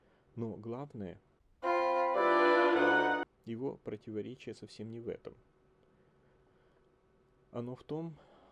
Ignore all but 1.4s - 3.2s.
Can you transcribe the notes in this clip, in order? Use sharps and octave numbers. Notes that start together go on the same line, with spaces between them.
C4 F4 B5
G3 D4 E4 F4 B4 D5
D2 D#4 F#5